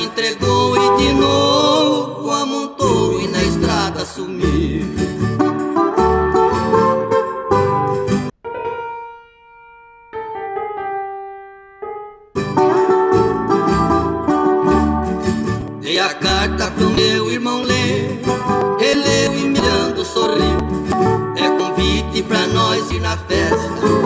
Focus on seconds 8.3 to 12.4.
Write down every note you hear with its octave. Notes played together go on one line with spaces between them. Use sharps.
A#4
B4
A#4
A4
G4
G#4
G4
G#4